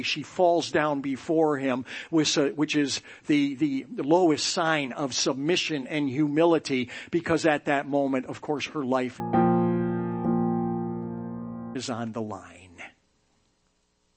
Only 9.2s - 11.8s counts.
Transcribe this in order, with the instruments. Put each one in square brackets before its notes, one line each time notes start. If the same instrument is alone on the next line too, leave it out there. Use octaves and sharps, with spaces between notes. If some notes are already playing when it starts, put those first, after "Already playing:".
Already playing: [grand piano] A#2 F3 G#5
A#2 F3 G5
A#2 F3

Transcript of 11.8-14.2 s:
is on the line.